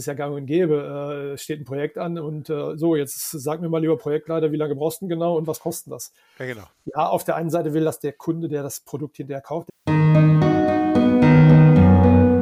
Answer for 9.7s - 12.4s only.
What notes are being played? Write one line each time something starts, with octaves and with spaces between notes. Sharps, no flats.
D#3
D#4
F#4
D#4
B3
D#3
B3
F#2
B3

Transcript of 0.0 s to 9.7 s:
ja gang und gäbe. Äh, es steht ein Projekt an und äh, so, jetzt sag mir mal lieber Projektleiter, wie lange brauchst du denn genau und was kostet das? Ja, genau. Ja, auf der einen Seite will das der Kunde, der das Produkt hinterher kauft,